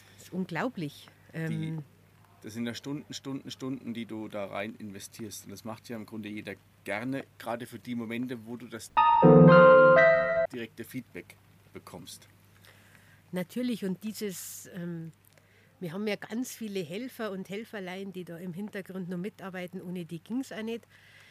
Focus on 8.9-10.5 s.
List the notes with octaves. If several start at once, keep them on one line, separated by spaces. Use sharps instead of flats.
A5 A#5 D#6
D#3 F3 B3 A4 C5
C5 C6 D#6 F6
E5 G6 A#6 B6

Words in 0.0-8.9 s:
das ist unglaublich. Die, ähm, das sind ja Stunden, Stunden, Stunden, die du da rein investierst. Und das macht ja im Grunde jeder gerne, gerade für die Momente, wo du das